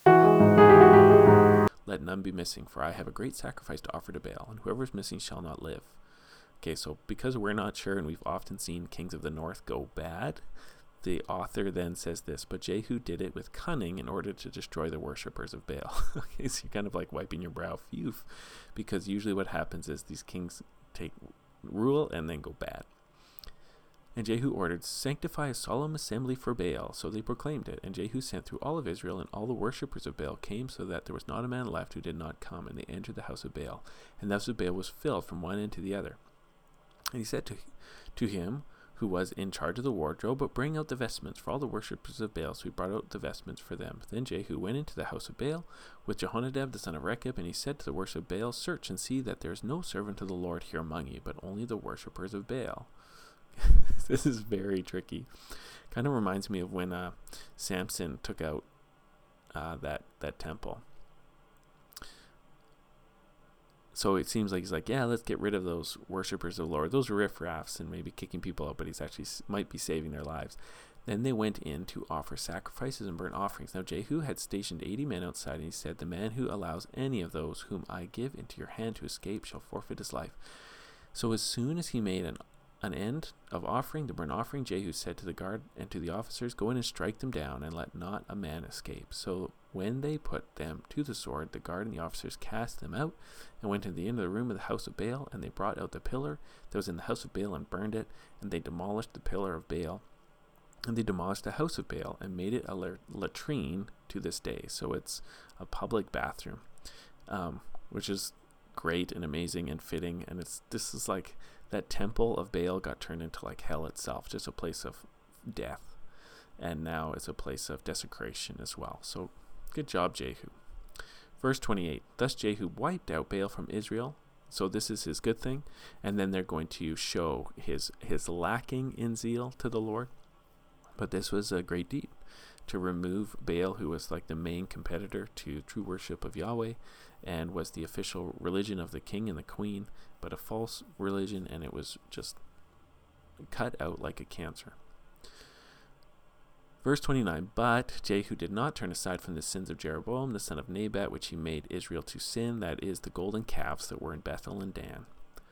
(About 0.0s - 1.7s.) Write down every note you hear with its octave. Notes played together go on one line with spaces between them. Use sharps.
E3 F#4
G#3
G#2
G#2 G#4
G4
E3
F#4
G#2 G4
G#3
G#2